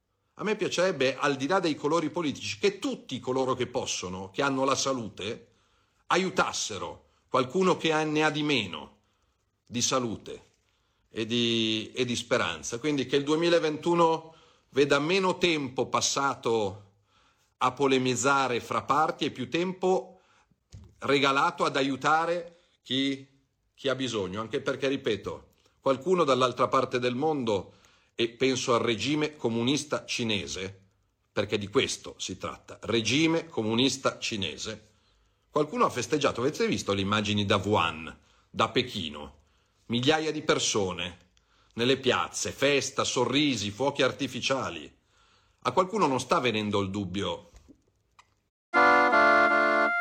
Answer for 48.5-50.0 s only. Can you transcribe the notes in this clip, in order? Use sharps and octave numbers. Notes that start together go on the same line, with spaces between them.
B3 D4 F4 F5
A3 D4 F4 F5
A3 D4 F4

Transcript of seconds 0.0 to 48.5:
A me piacerebbe, al di là dei colori politici, che tutti coloro che possono, che hanno la salute, aiutassero qualcuno che ne ha di meno di salute e di, e di speranza. Quindi che il 2021 veda meno tempo passato a polemizzare fra parti e più tempo regalato ad aiutare chi, chi ha bisogno, anche perché, ripeto, qualcuno dall'altra parte del mondo e penso al regime comunista cinese, perché di questo si tratta, regime comunista cinese. Qualcuno ha festeggiato, avete visto le immagini da Wuhan, da Pechino? Migliaia di persone nelle piazze, festa, sorrisi, fuochi artificiali. A qualcuno non sta venendo il dubbio